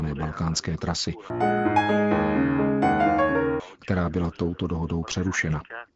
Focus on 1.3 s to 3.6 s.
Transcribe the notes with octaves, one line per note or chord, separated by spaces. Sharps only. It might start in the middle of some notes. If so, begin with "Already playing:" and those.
Already playing: A#1
G#3 F#5
G#2
G#5
G#3
D#2
C#3
G#3
D#2 F#5
F5
D#2
C#5
C#3
A#4